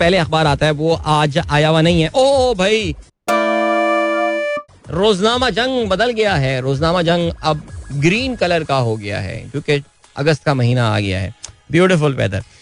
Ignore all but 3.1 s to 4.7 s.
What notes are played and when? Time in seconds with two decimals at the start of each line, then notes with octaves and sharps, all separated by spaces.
3.28 A3 E4 D5 F5 D6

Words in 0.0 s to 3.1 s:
पहले अखबार आता है, वो आज आया हुआ नहीं है। ओ भाई